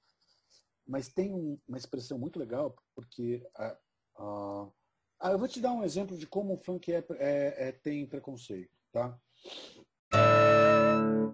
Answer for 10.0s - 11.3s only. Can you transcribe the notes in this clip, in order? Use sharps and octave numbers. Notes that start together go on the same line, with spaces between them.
A2 D3 D5 E5 E6